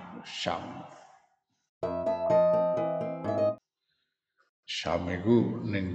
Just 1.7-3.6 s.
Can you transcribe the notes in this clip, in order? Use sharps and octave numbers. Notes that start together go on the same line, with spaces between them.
F2 E5
F2 E5
F3 D#5
C4
E3
C4
G#2 E5
D#5